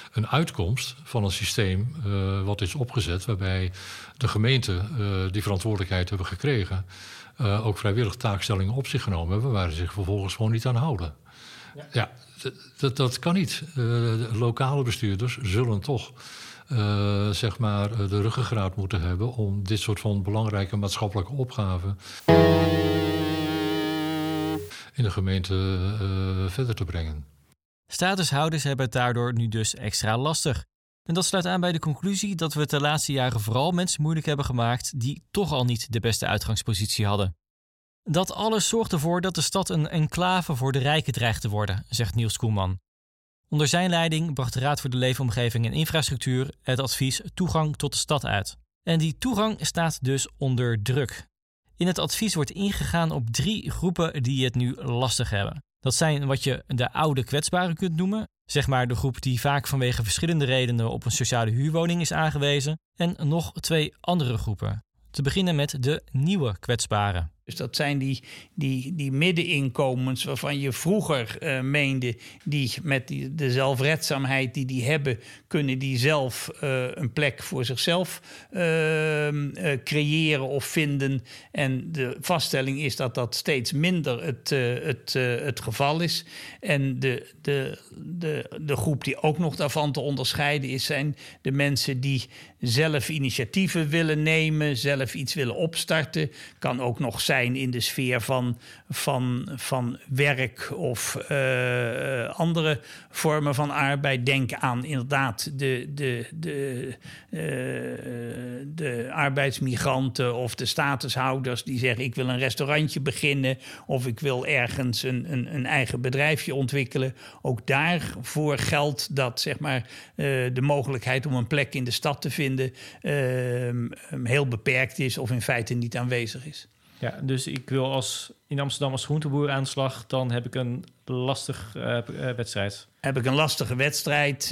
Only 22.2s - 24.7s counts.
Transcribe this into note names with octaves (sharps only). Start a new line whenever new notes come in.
F#2 D#3 E3 G#4 A#6